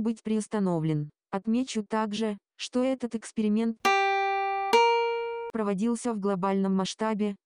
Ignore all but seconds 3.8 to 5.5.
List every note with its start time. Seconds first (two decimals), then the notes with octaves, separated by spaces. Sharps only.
3.85 G4
4.73 A#4